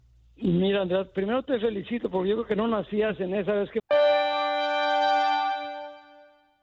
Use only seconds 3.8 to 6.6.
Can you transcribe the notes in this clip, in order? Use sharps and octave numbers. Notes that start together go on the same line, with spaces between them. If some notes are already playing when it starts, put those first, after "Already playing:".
D4 D5 G5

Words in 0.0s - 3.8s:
Mira, Andrea, primero te felicito porque yo creo que no nacías en esa vez que